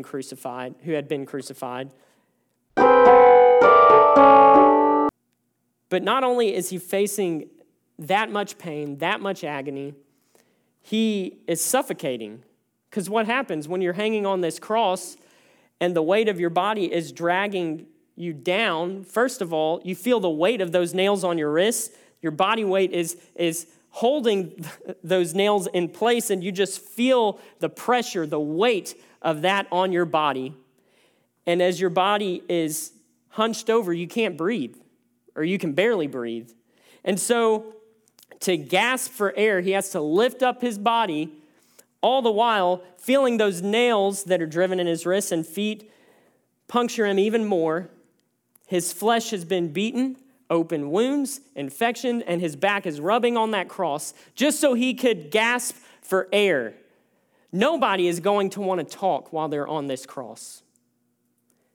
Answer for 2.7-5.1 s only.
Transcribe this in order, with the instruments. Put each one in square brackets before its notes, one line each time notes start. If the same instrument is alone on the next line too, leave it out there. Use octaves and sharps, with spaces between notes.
[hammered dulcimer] C4 G#4 B4 G5
G#4 F#5 G#5 B5
A#4 D5 E5
A4
C#4
D4 G4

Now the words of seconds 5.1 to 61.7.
But not only is he facing that much pain, that much agony, he is suffocating. Because what happens when you're hanging on this cross and the weight of your body is dragging you down? First of all, you feel the weight of those nails on your wrists. Your body weight is, is holding those nails in place, and you just feel the pressure, the weight of that on your body. And as your body is hunched over, you can't breathe, or you can barely breathe. And so, to gasp for air, he has to lift up his body all the while feeling those nails that are driven in his wrists and feet puncture him even more. His flesh has been beaten, open wounds, infection, and his back is rubbing on that cross just so he could gasp for air. Nobody is going to want to talk while they're on this cross.